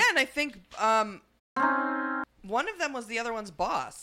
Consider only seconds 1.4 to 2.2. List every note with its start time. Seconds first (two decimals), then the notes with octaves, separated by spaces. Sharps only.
1.56 C4
1.59 C#4
1.62 D#4